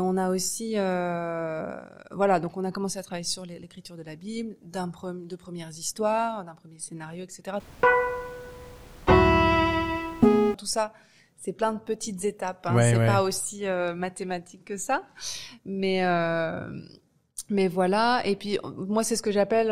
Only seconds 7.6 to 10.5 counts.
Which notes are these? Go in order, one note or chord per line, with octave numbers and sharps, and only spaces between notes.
B4
C2 F2 G#2 E4 F#4
A3 B3 G#4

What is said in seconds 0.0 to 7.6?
on a aussi euh, voilà donc on a commencé à travailler sur l'é- l'écriture de la Bible d'un pre- de premières histoires d'un premier scénario etc